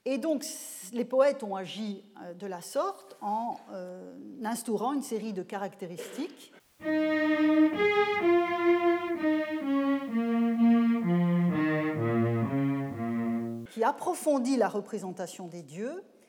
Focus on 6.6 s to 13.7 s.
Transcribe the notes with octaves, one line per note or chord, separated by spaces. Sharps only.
D#4
G#4
F4
D#4
C#4
A#3
A#3
F3
D#3
A#2
C#3
A#2